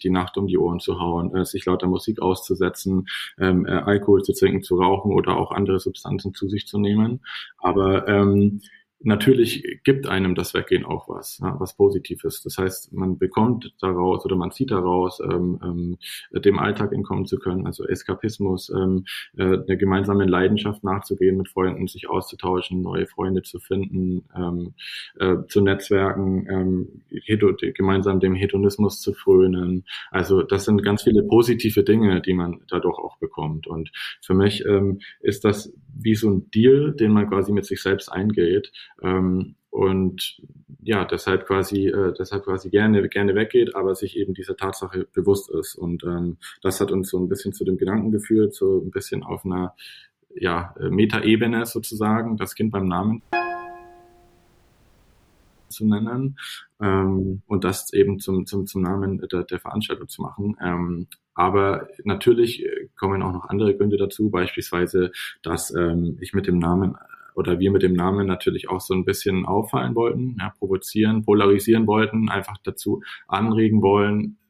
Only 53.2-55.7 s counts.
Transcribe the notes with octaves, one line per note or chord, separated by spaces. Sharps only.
F4 G#5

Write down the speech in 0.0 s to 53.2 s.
die Nacht um die Ohren zu hauen, äh, sich lauter Musik auszusetzen, ähm, äh, Alkohol zu trinken, zu rauchen oder auch andere Substanzen zu sich zu nehmen. Aber ähm, natürlich gibt einem das Weggehen auch was, ja, was Positives. Das heißt, man bekommt daraus oder man zieht daraus, ähm, ähm, dem Alltag entkommen zu können, also Eskapismus, ähm, äh, der gemeinsamen Leidenschaft nachzugehen, mit Freunden sich auszutauschen, neue Freunde zu finden, ähm, äh, zu Netzwerken, ähm, gemeinsam dem Hedonismus zu frönen. Also das sind ganz viele positive Dinge, die man dadurch auch bekommt. Und für mich ähm, ist das wie so ein Deal, den man quasi mit sich selbst eingeht. Ähm, und ja, deshalb quasi, äh, deshalb quasi gerne, gerne weggeht, aber sich eben dieser Tatsache bewusst ist. Und ähm, das hat uns so ein bisschen zu dem Gedanken geführt, so ein bisschen auf einer ja, Metaebene sozusagen, das Kind beim Namen